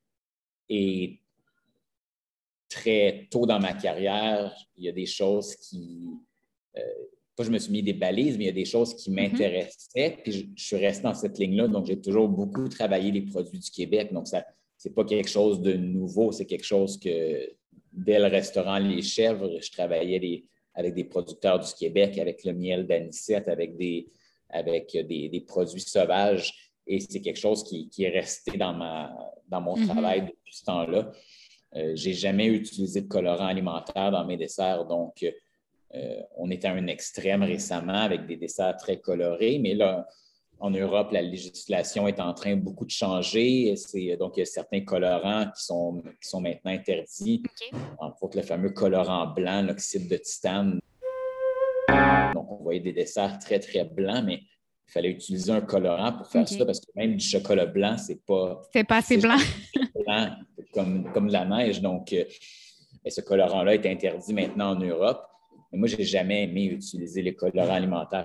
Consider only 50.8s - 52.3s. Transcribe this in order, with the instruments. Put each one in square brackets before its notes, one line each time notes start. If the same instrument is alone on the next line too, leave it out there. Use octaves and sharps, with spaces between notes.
[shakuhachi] C5
[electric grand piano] C2 A6 [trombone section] C#3